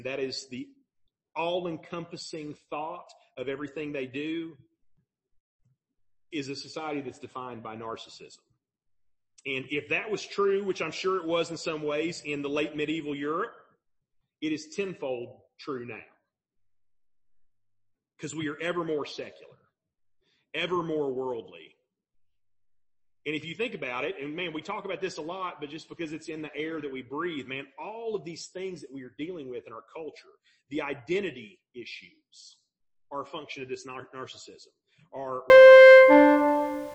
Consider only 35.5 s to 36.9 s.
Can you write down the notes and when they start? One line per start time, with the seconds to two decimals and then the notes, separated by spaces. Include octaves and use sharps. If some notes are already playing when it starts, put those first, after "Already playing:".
Already playing: C5
36.10 D4